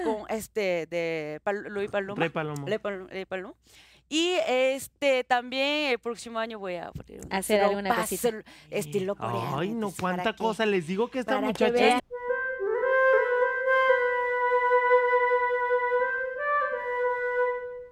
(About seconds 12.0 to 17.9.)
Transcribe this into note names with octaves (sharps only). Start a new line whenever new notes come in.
B4
C5
G4
A4
B4
C5
A4
B4
C5
C5
B4
C5
D5
C5
B4
B4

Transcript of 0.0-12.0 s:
con este, de Pal- Luis Paloma. Rey Palomo. Le Pal- Le Paloma. Y este también el próximo año voy a abrir un Hacer estilo alguna cosita. estilo coreano. Ay, no, cuánta que- cosa. Les digo que esta que muchacha es vean.